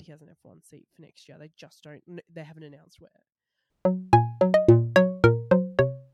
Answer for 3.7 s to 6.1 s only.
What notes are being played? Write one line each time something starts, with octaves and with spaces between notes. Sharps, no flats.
F#3
A#2 G#5
F#3
D#5
A#2
F#3 C#5
A#2 A#4
F#3 C5
C3 C#5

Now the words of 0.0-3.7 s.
he has an F1 seat for next year. They just don't they haven't announced where.